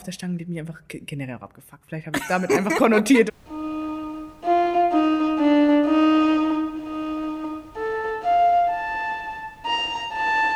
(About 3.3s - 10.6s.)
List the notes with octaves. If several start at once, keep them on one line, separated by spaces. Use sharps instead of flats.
D#4
F4
D#4
D4
D#4
D#4
A4
F5
A5
A#5
A5